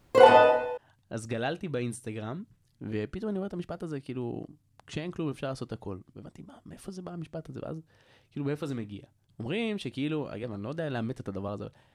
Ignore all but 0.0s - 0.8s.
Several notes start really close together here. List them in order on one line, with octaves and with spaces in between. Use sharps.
C5 B4 F#5 A5 D#5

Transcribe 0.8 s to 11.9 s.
אז גללתי באינסטגרם, ופתאום אני רואה את המשפט הזה, כאילו, כשאין כלום אפשר לעשות הכל. והבנתי, מה, מאיפה זה בא המשפט הזה? ואז, כאילו, מאיפה זה מגיע? אומרים שכאילו, אגב, אני לא יודע לאמת את הדבר הזה, אבל